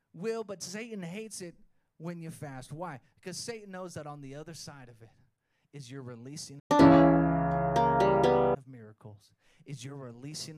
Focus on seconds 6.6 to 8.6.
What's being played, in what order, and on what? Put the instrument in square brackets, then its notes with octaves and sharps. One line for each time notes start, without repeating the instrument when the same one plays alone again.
[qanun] D4
[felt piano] C#2 C#3 E3 [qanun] C#4 E4
[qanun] A#3
G3
G3 B3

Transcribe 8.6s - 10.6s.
of miracles, is your releasing